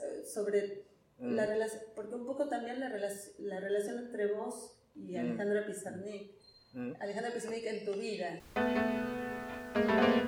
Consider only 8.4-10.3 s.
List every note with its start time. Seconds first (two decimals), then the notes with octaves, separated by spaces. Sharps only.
8.56 A3 B3
8.75 A3 B3
9.75 G#3 A#3
9.88 G3 A3
9.98 B3
10.01 A#3 C4